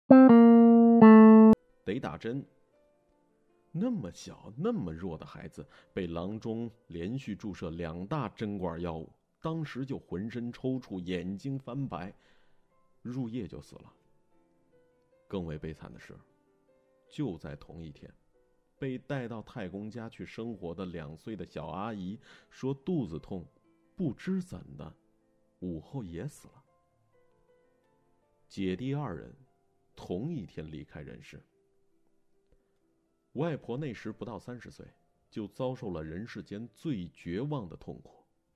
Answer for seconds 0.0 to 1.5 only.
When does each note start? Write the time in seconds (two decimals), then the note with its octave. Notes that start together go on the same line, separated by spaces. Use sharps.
0.11 C4
0.29 A#3
1.02 A3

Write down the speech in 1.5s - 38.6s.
得打针。那么小、那么弱的孩子，被郎中连续注射两大针管药物，当时就浑身抽搐、眼睛翻白，入夜就死了。更为悲惨的是，就在同一天，被带到太公家去生活的两岁的小阿姨说肚子痛，不知怎的，午后也死了。姐弟二人，同一天离开人世。外婆那时不到三十岁，就遭受了人世间最绝望的痛苦。